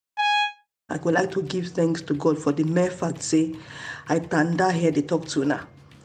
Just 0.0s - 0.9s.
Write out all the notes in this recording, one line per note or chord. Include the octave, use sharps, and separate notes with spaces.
G#5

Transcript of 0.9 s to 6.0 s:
I go like to give thanks to God for the mere fact say I tanda here dey talk to una.